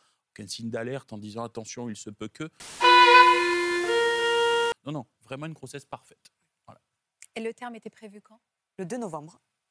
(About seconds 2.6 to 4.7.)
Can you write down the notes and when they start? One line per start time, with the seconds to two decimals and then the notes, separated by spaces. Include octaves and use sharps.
2.81 F4 B4
3.85 A#4
4.20 A#4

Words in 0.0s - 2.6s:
aucun signe d'alerte en disant attention, il se peut que.